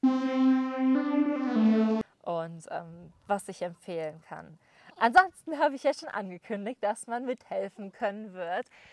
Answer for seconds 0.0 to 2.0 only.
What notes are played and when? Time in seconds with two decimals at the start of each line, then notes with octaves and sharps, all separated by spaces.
0.03 C4
0.95 D4
1.26 D4
1.36 C4
1.47 B3
1.56 A3